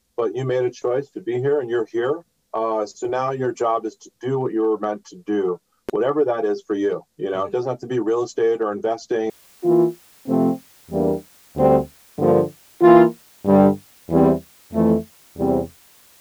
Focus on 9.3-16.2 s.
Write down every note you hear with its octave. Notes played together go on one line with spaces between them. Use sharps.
E3 A#3 F4
C3 F3 A3 C4
E2 E3 G3 A#3 D4
D2 D3 G3 C4
G2 D3 F3 A#3
E3 A#3 F4
G2 D3 G3
E2 E3 G3 C4
F2 E3 A3
E2 C3 G3 C4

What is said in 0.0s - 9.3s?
but you made a choice to be here, and you're here. Uh, so now your job is to do what you were meant to do, whatever that is for you. You know, it doesn't have to be real estate or investing.